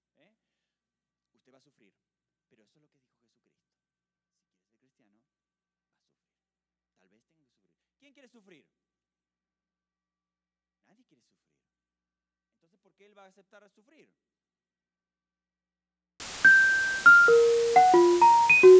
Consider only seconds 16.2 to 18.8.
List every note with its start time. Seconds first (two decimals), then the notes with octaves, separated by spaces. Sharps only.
16.45 G6
17.06 F6
17.28 A#4
17.76 F#5
17.94 F4
18.22 A#5
18.50 D#7
18.63 F#4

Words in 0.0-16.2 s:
¿eh? Usted va a sufrir. Pero eso es lo que dijo Jesucristo. Si quiere ser cristiano, va a sufrir. Tal vez tenga que sufrir. ¿Quién quiere sufrir? Nadie quiere sufrir. Entonces, ¿por qué él va a aceptar sufrir?